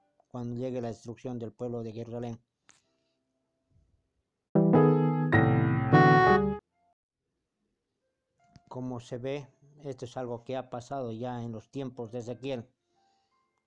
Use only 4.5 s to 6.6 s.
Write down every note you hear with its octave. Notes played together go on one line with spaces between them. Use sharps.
E3 G3
D#3 B3 G#4 A4
C2 A2 A#6
D3 E3 B3 F#4
D2 G3 G#4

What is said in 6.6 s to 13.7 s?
como se ve, esto es algo que ha pasado ya en los tiempos de Ezequiel,